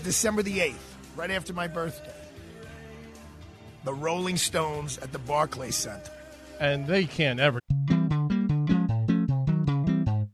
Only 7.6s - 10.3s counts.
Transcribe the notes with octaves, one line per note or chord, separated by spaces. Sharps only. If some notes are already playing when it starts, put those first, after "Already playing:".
C#3
E3 G3 C4
D3
G3 A#3
D3
F3 G#3 C#4
A2
F3 A3 C#4
C3
D#3 F#3
C#3
E3 G3 C4
G#2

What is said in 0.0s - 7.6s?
December the 8th, right after my birthday. The Rolling Stones at the Barclays Center. And they can't ever